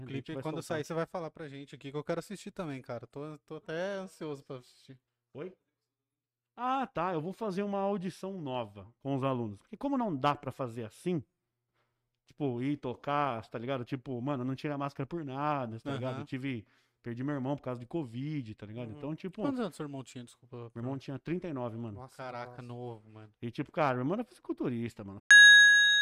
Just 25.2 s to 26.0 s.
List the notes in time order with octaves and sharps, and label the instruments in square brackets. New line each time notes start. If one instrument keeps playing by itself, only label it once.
[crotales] G#6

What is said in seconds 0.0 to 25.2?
o clipe, quando soltar. sair, você vai falar pra gente aqui que eu quero assistir também, cara. Tô, tô até ansioso pra assistir. Oi? Ah, tá, eu vou fazer uma audição nova com os alunos. Porque como não dá pra fazer assim, tipo, ir tocar, tá ligado? Tipo, mano, não tirei a máscara por nada, tá ligado? Aham. Eu tive, perdi meu irmão por causa de Covid, tá ligado? Então, tipo, Quantos anos seu irmão tinha? Desculpa. meu irmão tinha 39, mano. Nossa, Caraca, nossa. novo, mano. E tipo, cara, meu irmão era fisiculturista, mano.